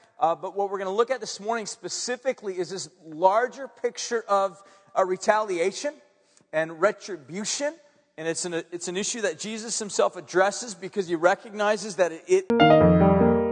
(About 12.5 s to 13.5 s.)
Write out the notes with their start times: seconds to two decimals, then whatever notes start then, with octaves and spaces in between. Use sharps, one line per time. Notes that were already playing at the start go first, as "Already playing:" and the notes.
Already playing: A#3
12.60 D#3 F5
12.70 D#5
12.81 F2
13.00 G3
13.20 A#3